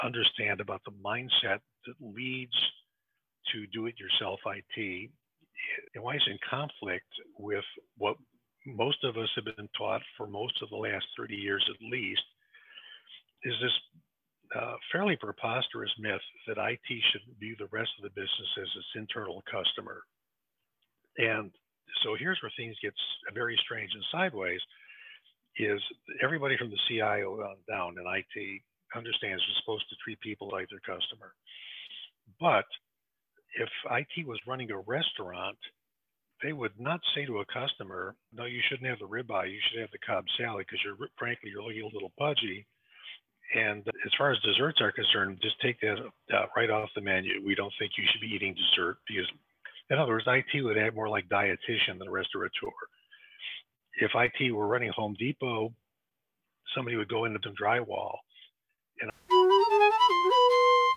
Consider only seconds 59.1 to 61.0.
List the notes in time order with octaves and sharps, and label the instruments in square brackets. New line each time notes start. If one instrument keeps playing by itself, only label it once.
[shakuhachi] F#4 [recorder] B5
[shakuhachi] G4 [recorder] B5
[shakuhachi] A4 [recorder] A#5
[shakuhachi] G#4 [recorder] A5
[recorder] G#5
[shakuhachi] A4 [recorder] A5
[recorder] B5
[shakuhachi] F4 [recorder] C6
[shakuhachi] F#4
[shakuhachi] C5 [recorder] B5
[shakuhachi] B4
[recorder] C6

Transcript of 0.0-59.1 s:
understand about the mindset that leads to do it yourself IT, and why it's in conflict with what most of us have been taught for most of the last 30 years at least, is this fairly preposterous myth that IT should view the rest of the business as its internal customer. And so here's where things get very strange and sideways is everybody from the CIO on down in IT understands you're supposed to treat people like their customer. But if IT was running a restaurant, they would not say to a customer, "No, you shouldn't have the ribeye. You should have the Cobb salad because you're frankly you're looking a little pudgy." And as far as desserts are concerned, just take that uh, right off the menu. We don't think you should be eating dessert because, in other words, IT would act more like dietitian than restaurateur. If IT were running Home Depot, somebody would go into the drywall, and